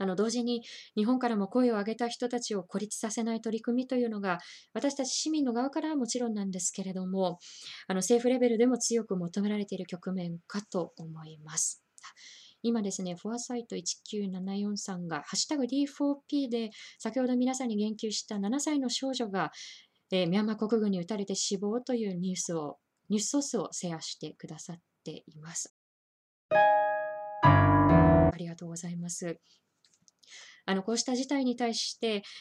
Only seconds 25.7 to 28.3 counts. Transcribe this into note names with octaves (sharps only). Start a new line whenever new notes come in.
D#5 G#5
G1 C#4 A#4 B5 D6 G#6
E2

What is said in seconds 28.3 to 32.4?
ありがとうございます。あのこうした事態に対して